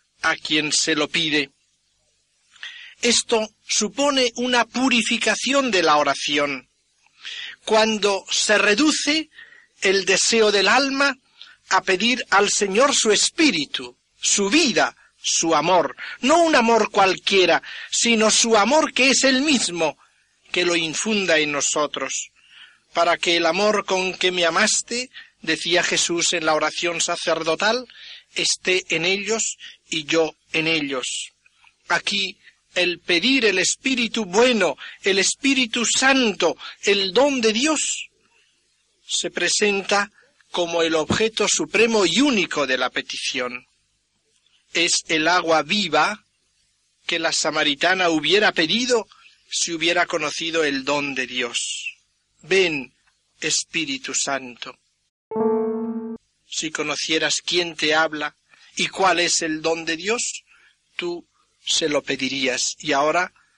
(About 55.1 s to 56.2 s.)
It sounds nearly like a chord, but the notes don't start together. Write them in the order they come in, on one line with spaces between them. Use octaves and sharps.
A4 A3 A#3